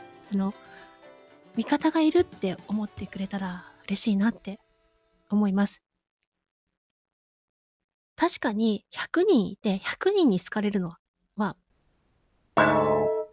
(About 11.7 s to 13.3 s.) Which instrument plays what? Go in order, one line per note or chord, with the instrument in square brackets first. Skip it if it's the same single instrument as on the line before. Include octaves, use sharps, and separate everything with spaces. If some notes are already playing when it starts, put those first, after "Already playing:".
[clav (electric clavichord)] D2 G#2 [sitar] D#4 A4 E5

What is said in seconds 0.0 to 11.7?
あの、味方がいるって思ってくれたら嬉しいなって思います。確かに100人いて100人に好かれるの は